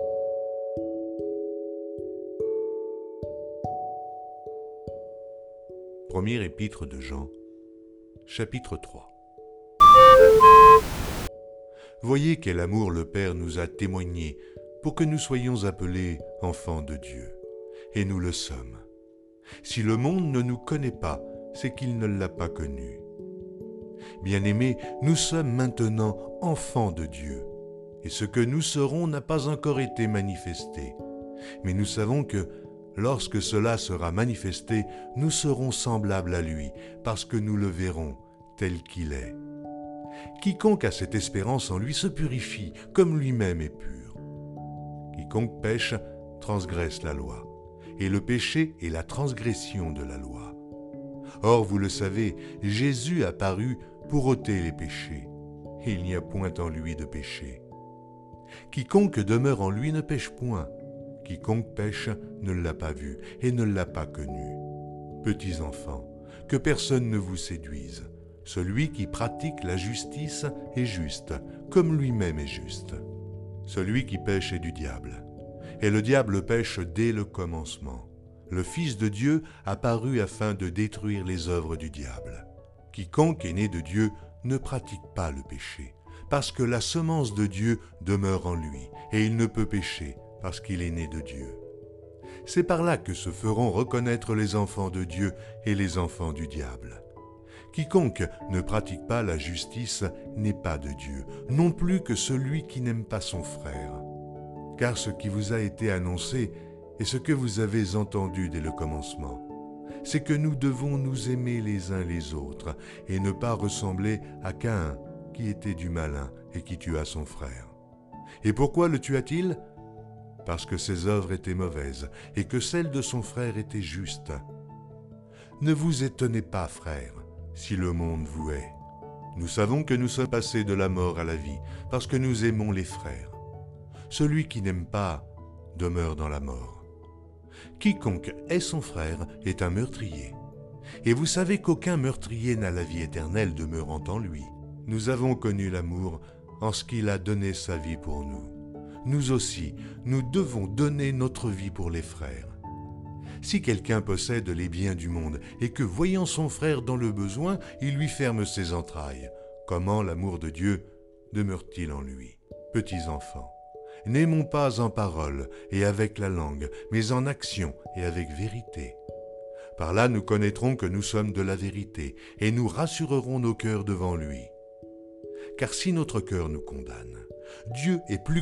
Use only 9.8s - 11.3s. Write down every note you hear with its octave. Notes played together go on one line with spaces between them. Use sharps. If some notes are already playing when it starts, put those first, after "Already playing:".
Already playing: D6
C5
A4
A4 C6